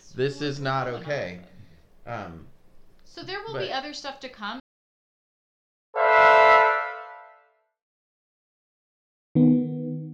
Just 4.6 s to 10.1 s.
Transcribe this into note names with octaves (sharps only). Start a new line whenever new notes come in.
A4 B4 C5 D5 E5 F5
D#3 B3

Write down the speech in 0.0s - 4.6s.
this is not okay. Um, So there will But- be other stuff to come.